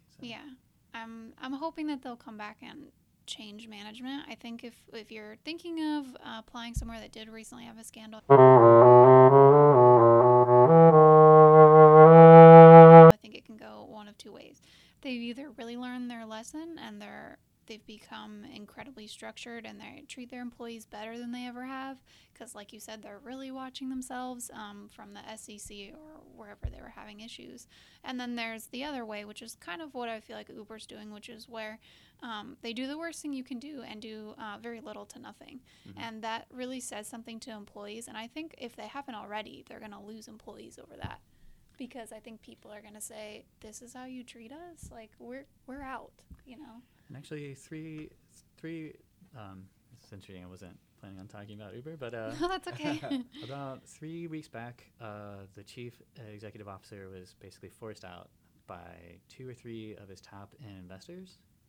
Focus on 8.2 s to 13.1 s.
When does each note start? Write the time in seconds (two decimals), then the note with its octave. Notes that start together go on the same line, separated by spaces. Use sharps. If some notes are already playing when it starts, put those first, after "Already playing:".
8.30 C#3
8.37 C3
8.60 A#2
8.82 B2
9.06 C3
9.30 C#3
9.52 D3
9.75 B2
9.98 A#2
10.22 B2
10.44 B2
10.67 E3
10.91 D#3
12.05 E3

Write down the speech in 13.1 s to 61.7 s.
I think it can go one of two ways. They've either really learned their lesson and they're they've become incredibly structured and they treat their employees better than they ever have because like you said they're really watching themselves um, from the sec or wherever they were having issues. And then there's the other way which is kind of what i feel like uber's doing which is where um, they do the worst thing you can do and do uh, very little to nothing. And that really says something to employees. And i think if they haven't already they're going to lose employees over that. Because i think people are going to say this is how you treat us? Like we're we're out you know? And actually, three, three. Um, it's interesting. I wasn't planning on talking about Uber, but uh, no that's okay about three weeks back, uh, the chief executive officer was basically forced out by two or three of his top investors